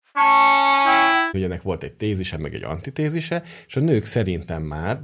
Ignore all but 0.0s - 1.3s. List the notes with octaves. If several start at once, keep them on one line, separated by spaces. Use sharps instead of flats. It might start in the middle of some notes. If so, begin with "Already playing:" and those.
C#4 A5 C#6
E4 G5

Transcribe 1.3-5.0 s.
hogy ennek volt egy tézise, meg egy antitézise, és a nők szerintem már,